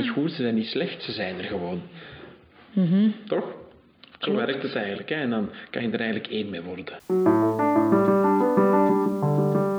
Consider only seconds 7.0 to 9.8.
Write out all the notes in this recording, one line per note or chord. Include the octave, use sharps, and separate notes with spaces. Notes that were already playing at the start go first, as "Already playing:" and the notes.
F#3
A2
A3
D4
A2
G3
G3
D4
B3
G3
D4
G3
G3
D3
G3
G3